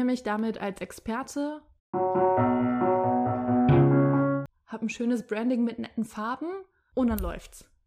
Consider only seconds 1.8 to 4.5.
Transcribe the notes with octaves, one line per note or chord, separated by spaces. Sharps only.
F#3
F#3
B1
B2
F#3
B2
B1
B2
C#2 C#3
C#4
C#4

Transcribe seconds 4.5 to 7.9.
habe ein schönes Branding mit netten Farben und dann läuft's.